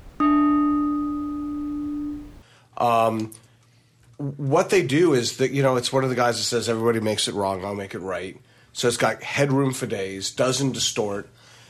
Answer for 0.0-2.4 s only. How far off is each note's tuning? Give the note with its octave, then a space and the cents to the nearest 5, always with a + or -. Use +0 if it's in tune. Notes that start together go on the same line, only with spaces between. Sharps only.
D4 +0 D#6 +0